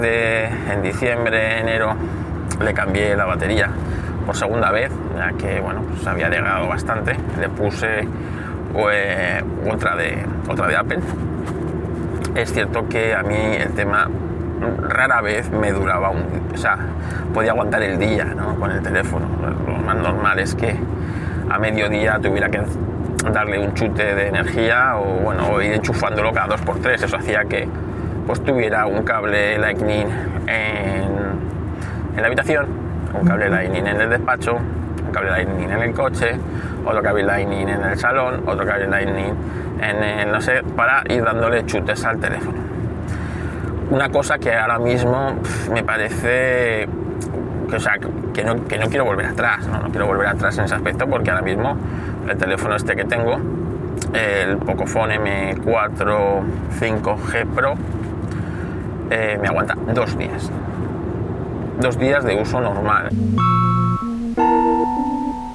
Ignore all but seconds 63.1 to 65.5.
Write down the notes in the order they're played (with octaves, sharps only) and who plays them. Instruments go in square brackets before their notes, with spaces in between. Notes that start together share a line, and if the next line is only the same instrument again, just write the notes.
[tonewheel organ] G2 G#3 A#3
[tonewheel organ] A#2 F3 [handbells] C#6 E6
[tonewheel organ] A#3
[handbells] B3 A5 A#5 [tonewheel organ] E4 A#4
[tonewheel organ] C4 D4